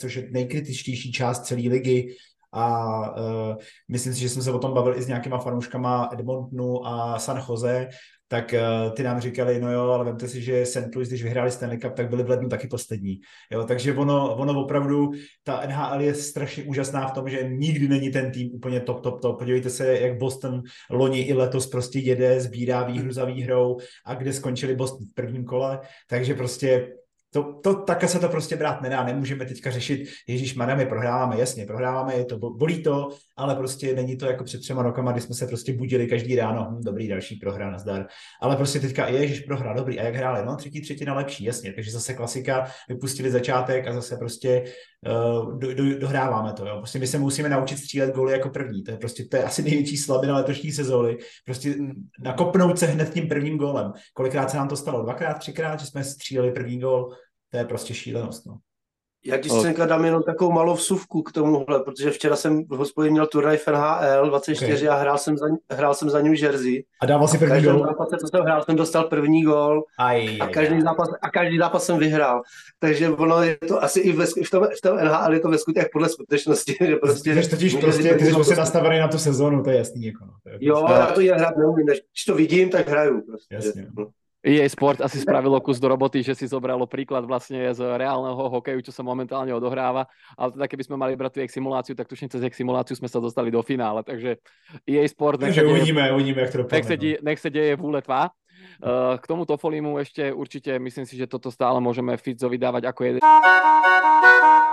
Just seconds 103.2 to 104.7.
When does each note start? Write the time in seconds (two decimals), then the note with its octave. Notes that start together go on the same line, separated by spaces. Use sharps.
103.22 D#4
103.43 F#4 C#5 F#5
103.63 D#4
103.83 F#4 C#5 F#5
104.03 D#4
104.22 F#4 B4
104.42 D#4